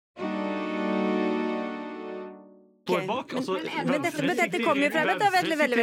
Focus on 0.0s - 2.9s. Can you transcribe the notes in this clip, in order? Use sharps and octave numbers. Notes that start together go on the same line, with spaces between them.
G3 A#3 D4 D#4 F#4 A4